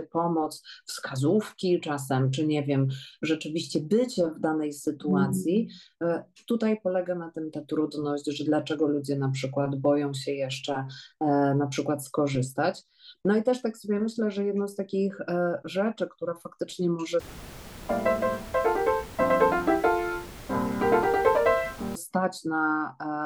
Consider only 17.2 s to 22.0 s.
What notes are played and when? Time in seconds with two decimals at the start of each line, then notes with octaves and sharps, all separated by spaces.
17.89 A2 G3 A#3 D5 F5
18.05 C5 E5
18.22 C5 E5
18.54 C5 E5
18.64 F4 A4
18.75 G4 A#4
18.86 A4 C5
19.19 G2 F3 C4 C5 E5
19.30 C5 E5
19.40 A4 C5
19.52 F4
19.67 E4 G4
19.84 F4 A4
20.49 C2 A#2 G3 C4
20.81 G4 A#4
20.92 F4 A4
21.03 G4 A#4
21.14 G4 A#4
21.25 A4 C5
21.35 A#4 D5
21.46 C5 E5
21.78 A#2 G3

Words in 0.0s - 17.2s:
pomoc, wskazówki czasem, czy nie wiem, rzeczywiście bycie w danej sytuacji. Mm. Tutaj polega na tym ta trudność, że dlaczego ludzie na przykład boją się jeszcze e, na przykład skorzystać. No i też tak sobie myślę, że jedną z takich e, rzeczy, która faktycznie może